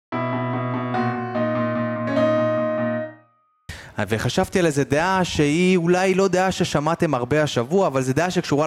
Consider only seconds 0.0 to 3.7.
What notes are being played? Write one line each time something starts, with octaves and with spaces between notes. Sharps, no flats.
B2 E4
B2
B2
B2
A#2 F#4
A#2
A#2 D#4
A#2
A#2
A#2
C#4
A#2 D#4
A#2
A#2
A#2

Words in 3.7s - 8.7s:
וחשבתי על איזה דעה שהיא אולי לא דעה ששמעתם הרבה השבוע, אבל זו דעה שקשורה